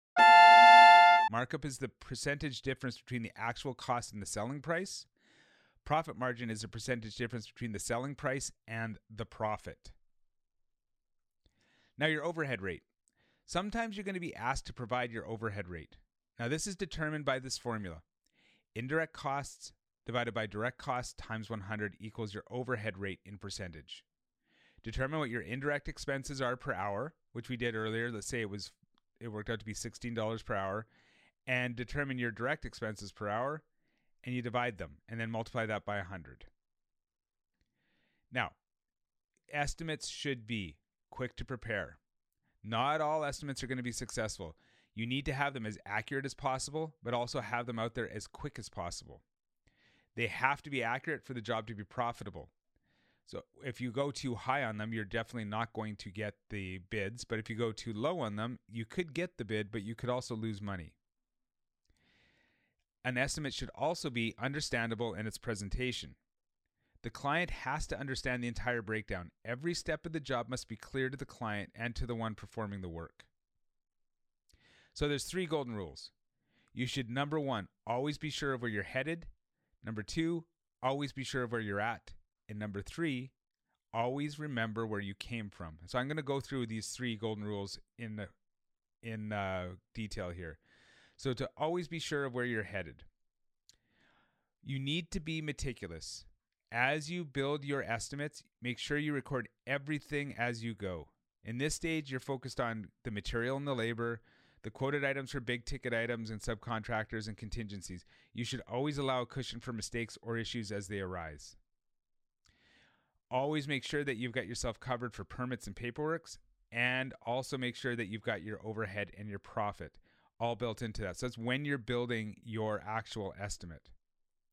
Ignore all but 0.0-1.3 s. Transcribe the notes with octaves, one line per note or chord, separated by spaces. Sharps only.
F5 A5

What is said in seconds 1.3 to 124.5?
Markup is the percentage difference between the actual cost and the selling price. Profit margin is the percentage difference between the selling price and the profit. Now, your overhead rate. Sometimes you're going to be asked to provide your overhead rate. Now, this is determined by this formula indirect costs divided by direct costs times 100 equals your overhead rate in percentage. Determine what your indirect expenses are per hour, which we did earlier. Let's say it was it worked out to be $16 per hour, and determine your direct expenses per hour, and you divide them, and then multiply that by 100. Now, estimates should be quick to prepare. Not all estimates are going to be successful. You need to have them as accurate as possible, but also have them out there as quick as possible. They have to be accurate for the job to be profitable. So if you go too high on them, you're definitely not going to get the bids. But if you go too low on them, you could get the bid, but you could also lose money. An estimate should also be understandable in its presentation. The client has to understand the entire breakdown. Every step of the job must be clear to the client and to the one performing the work. So there's three golden rules. You should number 1, always be sure of where you're headed. Number 2, always be sure of where you're at. And number 3, always remember where you came from. So I'm going to go through these three golden rules in the, in uh, detail here. So to always be sure of where you're headed. You need to be meticulous. As you build your estimates, make sure you record everything as you go. In this stage, you're focused on the material and the labor, the quoted items for big ticket items and subcontractors and contingencies. You should always allow a cushion for mistakes or issues as they arise. Always make sure that you've got yourself covered for permits and paperwork, and also make sure that you've got your overhead and your profit all built into that. So that's when you're building your actual estimate